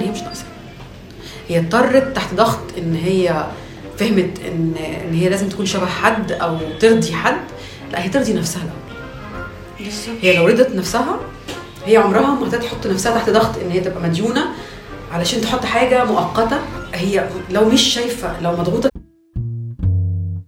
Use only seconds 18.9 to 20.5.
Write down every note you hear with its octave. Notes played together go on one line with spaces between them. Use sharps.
E4
A#2
F#2 E3